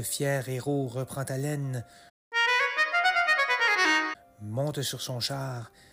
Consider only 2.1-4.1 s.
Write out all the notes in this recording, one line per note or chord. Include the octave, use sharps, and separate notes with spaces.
A#4
B4
C#5
D#5
F5
F#5
F5
D#5
C#5
B4
A#4
G#4
F#4
D#4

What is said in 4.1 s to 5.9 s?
monte sur son char